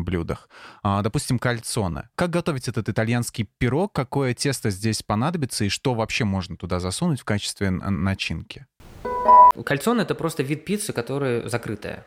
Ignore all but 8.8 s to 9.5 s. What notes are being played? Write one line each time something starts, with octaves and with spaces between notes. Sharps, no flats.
B4
D#5 G#5 B5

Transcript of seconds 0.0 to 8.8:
блюдах. А, допустим, кальцоне. Как готовить этот итальянский пирог? Какое тесто здесь понадобится и что вообще можно туда засунуть в качестве начинки?